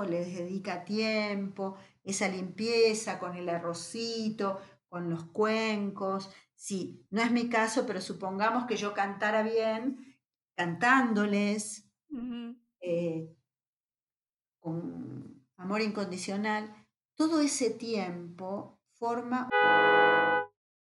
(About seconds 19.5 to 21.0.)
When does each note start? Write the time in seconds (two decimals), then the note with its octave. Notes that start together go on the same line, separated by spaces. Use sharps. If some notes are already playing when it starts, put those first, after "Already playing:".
Already playing: G#4 B4
19.62 G#1 G#2 E3